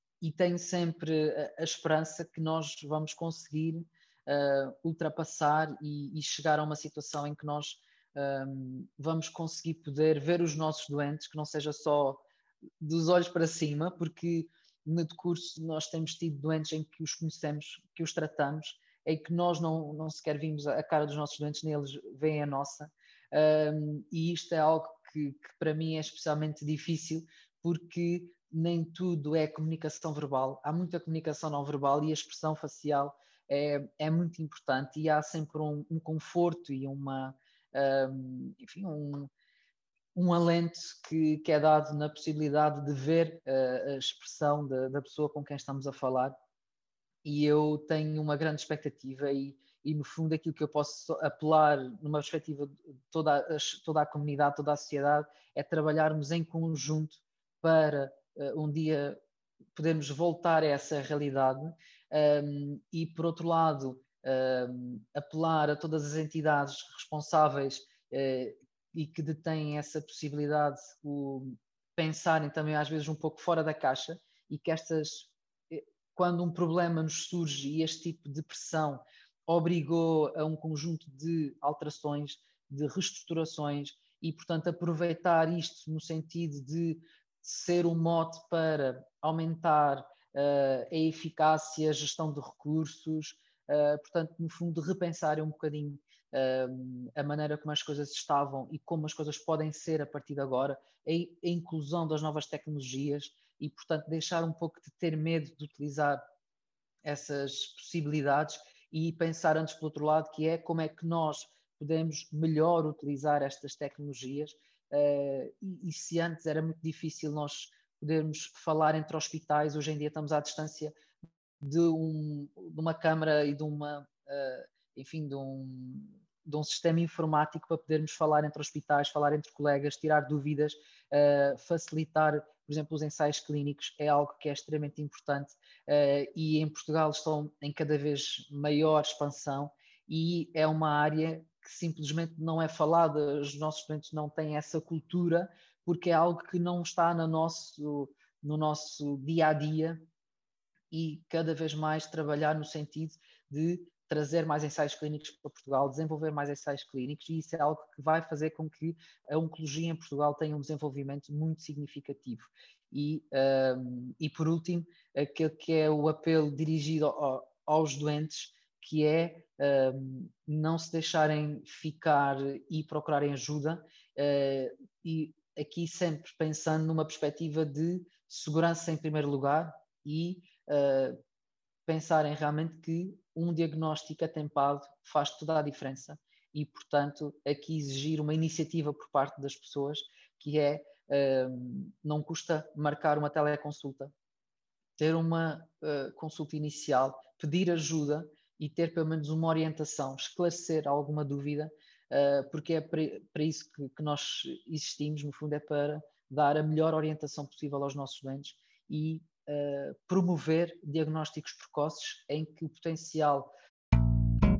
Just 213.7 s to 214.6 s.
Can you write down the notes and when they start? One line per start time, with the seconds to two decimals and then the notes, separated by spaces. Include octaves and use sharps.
213.92 A#1
214.42 D#1 A#1 F#3 G#3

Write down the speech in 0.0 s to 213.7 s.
e tenho sempre a, esperança que nós vamos conseguir uh, ultrapassar e, e, chegar a uma situação em que nós um, vamos conseguir poder ver os nossos doentes, que não seja só dos olhos para cima, porque no decurso nós temos tido doentes em que os conhecemos, que os tratamos, em que nós não, não sequer vimos a cara dos nossos doentes, nem eles veem a nossa. Um, e isto é algo que, que, para mim é especialmente difícil, porque nem tudo é comunicação verbal, há muita comunicação não verbal e a expressão facial é, é muito importante e há sempre um, um conforto e uma, um, enfim, um, um alento que, que, é dado na possibilidade de ver uh, a expressão da, da, pessoa com quem estamos a falar. E eu tenho uma grande expectativa e, e no fundo aquilo que eu posso apelar numa perspectiva de toda a, toda a comunidade, toda a sociedade, é trabalharmos em conjunto para um dia podermos voltar a essa realidade um, e, por outro lado, um, apelar a todas as entidades responsáveis uh, e que detêm essa possibilidade, o, pensarem também às vezes um pouco fora da caixa e que estas, eh, quando um problema nos surge e este tipo de pressão obrigou a um conjunto de alterações, de reestruturações e, portanto, aproveitar isto no sentido de ser um mote para aumentar uh, a eficácia, a gestão de recursos, uh, portanto, no fundo, repensar um bocadinho uh, a maneira como as coisas estavam e como as coisas podem ser a partir de agora, a, a inclusão das novas tecnologias e, portanto, deixar um pouco de ter medo de utilizar essas possibilidades e pensar antes pelo outro lado, que é como é que nós podemos melhor utilizar estas tecnologias uh, e, e, se antes era muito difícil nós podermos falar entre hospitais, hoje em dia estamos à distância de, um, de uma câmara e de uma, uh, enfim, de um, de um sistema informático para podermos falar entre hospitais, falar entre colegas, tirar dúvidas, uh, facilitar, por exemplo, os ensaios clínicos é algo que é extremamente importante e em Portugal estão em cada vez maior expansão e é uma área que simplesmente não é falada, os nossos estudantes não têm essa cultura porque é algo que não está no nosso, no nosso dia a dia e cada vez mais trabalhar no sentido de trazer mais ensaios clínicos para Portugal, desenvolver mais ensaios clínicos, e isso é algo que vai fazer com que a oncologia em Portugal tenha um desenvolvimento muito significativo. E, um, e por último, aquele que é o apelo dirigido ao, aos doentes, que é um, não se deixarem ficar e procurarem ajuda, uh, e aqui sempre pensando numa perspectiva de segurança em primeiro lugar e uh, pensarem realmente que um diagnóstico atempado faz toda a diferença e, portanto, aqui exigir uma iniciativa por parte das pessoas que é uh, não custa marcar uma teleconsulta, ter uma uh, consulta inicial, pedir ajuda e ter pelo menos uma orientação, esclarecer alguma dúvida, uh, porque é para, isso que, nós existimos, no fundo, é para dar a melhor orientação possível aos nossos doentes e uh, promover diagnósticos precoces em que o potencial